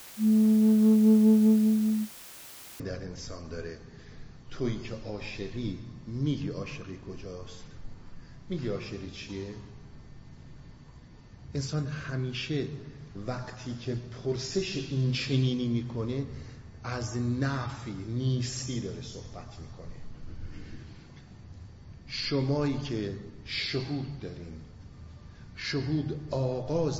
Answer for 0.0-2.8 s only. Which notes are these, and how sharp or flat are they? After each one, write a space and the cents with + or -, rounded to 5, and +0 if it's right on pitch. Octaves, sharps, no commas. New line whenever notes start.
A3 -30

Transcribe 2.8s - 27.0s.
در انسان داره. تویی که عاشقی میگی عاشقی کجاست؟ میگی عاشقی چیه؟ انسان همیشه وقتی که پرسش این چنینی می‌کنه از نفی نیستی داره صحبت می‌کنه. شمایی که شهود دارین شهود آغاز